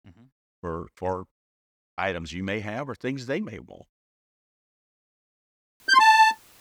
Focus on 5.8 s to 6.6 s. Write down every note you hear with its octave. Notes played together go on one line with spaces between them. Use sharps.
G6
C6
A5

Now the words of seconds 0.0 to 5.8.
Mm-hmm for for items you may have or things they may want.